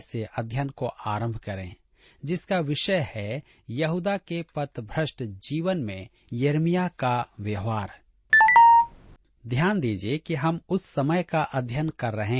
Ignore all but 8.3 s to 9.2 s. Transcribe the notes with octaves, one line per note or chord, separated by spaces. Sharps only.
A6
A5
B6
A#5